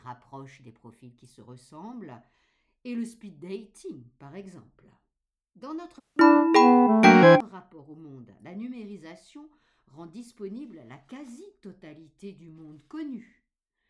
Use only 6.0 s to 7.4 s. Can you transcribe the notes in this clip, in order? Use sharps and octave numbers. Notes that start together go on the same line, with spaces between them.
D4 E4 B5
B3 G#4 G5 B5
A3
F#3 A#3 D4 G5 D7
E3 C5 G#5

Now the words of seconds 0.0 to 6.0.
rapprochent des profils qui se ressemblent, et le speed dating par exemple. Dans notre